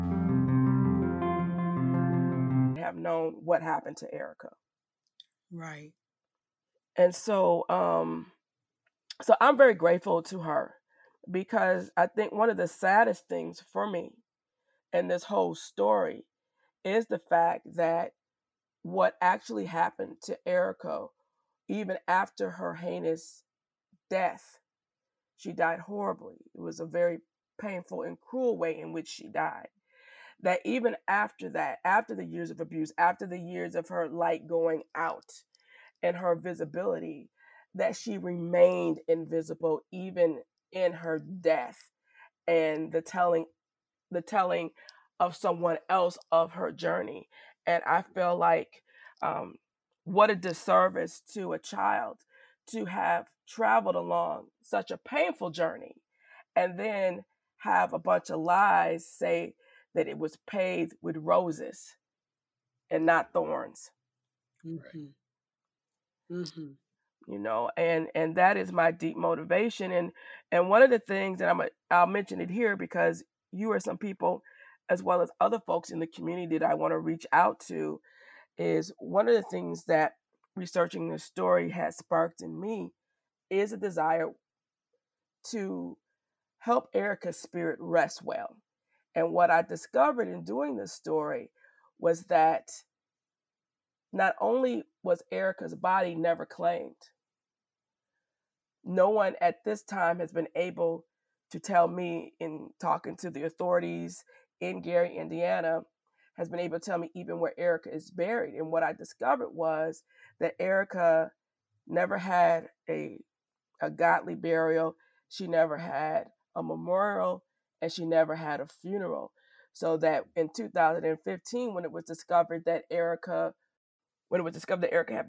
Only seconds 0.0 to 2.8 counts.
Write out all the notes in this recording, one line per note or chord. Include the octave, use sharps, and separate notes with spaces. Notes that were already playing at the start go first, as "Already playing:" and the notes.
Already playing: F2
G3
C3
C3
G3
F2
F3
F4
F3
F4
C3
F3
C3
C3
C3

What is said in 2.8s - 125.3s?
have known what happened to Erica. Right. And so, um, so I'm very grateful to her because I think one of the saddest things for me in this whole story is the fact that what actually happened to Erica, even after her heinous death, she died horribly. It was a very painful and cruel way in which she died. that even after that, after the years of abuse, after the years of her light going out and her visibility, that she remained invisible even in her death and the telling the telling of someone else of her journey and i feel like um, what a disservice to a child to have traveled along such a painful journey and then have a bunch of lies say that it was paved with roses and not thorns Mm-hmm. Mm-hmm. you know and and that is my deep motivation and and one of the things that i'm a, i'll mention it here because you are some people as well as other folks in the community that i want to reach out to is one of the things that researching this story has sparked in me is a desire to help erica's spirit rest well. And what i discovered in doing this story was that not only was erica's body never claimed no one at this time has been able to tell me in talking to the authorities in Gary, Indiana, has been able to tell me even where Erica is buried. And what I discovered was that Erica never had a a godly burial. She never had a memorial and she never had a funeral. So that in 2015, when it was discovered that Erica, when it was discovered that Erica had